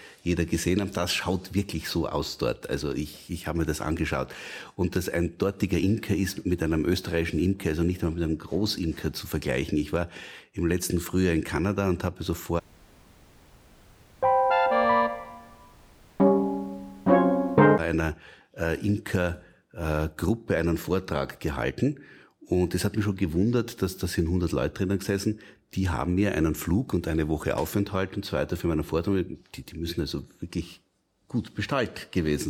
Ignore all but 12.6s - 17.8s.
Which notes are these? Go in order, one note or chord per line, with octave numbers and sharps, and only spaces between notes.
C5 G5 B5
F5 A5 F6
A#3 D5
B5
G3 C#4
F#3 C4 C#4 F4 C#5
D3 G#3 A#4 C5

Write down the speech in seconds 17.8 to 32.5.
einer äh, Imker-Gruppe äh, einen Vortrag gehalten. Und es hat mich schon gewundert, dass da sind 100 Leute drinnen gesessen. Die haben mir einen Flug und eine Woche Aufenthalt und so weiter für meinen Vortrag. Die, die müssen also wirklich gut bestallt gewesen